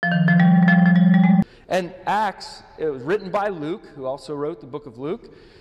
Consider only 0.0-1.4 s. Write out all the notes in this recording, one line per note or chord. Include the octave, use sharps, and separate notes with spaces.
F3
D#3
F3
G3
G3
F3
F3
G3
G3
G#3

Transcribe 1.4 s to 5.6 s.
And Acts, it was written by Luke, who also wrote the book of Luke.